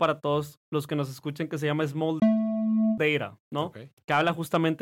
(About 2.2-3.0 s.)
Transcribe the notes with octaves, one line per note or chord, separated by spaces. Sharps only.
A3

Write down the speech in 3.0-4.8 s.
Data, ¿no? Que habla justamente